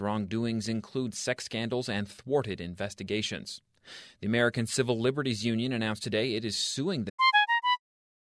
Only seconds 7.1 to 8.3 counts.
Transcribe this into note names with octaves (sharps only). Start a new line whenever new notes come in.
C6
G#5
A#5
B5